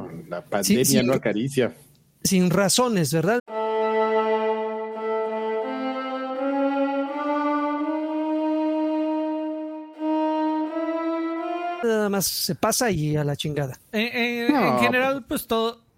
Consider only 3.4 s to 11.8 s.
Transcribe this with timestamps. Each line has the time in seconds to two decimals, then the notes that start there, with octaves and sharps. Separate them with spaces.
3.50 A3
4.94 A3
5.29 A3
5.65 C4
6.37 C#4
7.08 D4
7.81 D#4
9.96 D#4
10.67 E4
11.39 F4